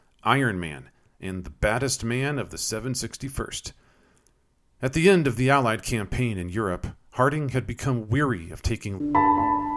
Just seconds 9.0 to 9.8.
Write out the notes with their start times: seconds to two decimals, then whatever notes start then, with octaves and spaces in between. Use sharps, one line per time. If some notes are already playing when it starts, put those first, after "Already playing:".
Already playing: D3
9.15 A5 B5
9.38 A5 B5